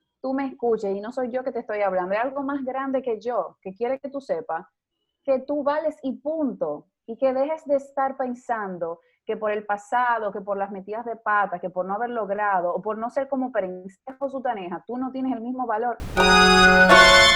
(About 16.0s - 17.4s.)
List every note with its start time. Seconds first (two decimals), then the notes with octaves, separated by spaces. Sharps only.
16.17 F#3 G#4 G5 A#5 D#6 F#6
16.89 A3 F4 C#5 C6 C#6 A6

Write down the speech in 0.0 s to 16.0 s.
tú me escuches y no soy yo que te estoy hablando, es algo más grande que yo, que quiere que tú sepas que tú vales y punto, y que dejes de estar pensando que por el pasado, que por las metidas de pata, que por no haber logrado o por no ser como perencejo sutaneja, tú no tienes el mismo valor.